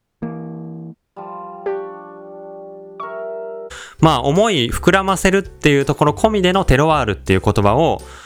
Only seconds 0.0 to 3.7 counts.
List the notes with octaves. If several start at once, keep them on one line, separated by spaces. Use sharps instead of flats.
E3 A#3
F3 G3
D4 G4 C#6
A#4 E5 C#6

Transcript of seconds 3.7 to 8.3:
まあ、思い膨らませるっていうところ込みでのテロワールっていう言葉を、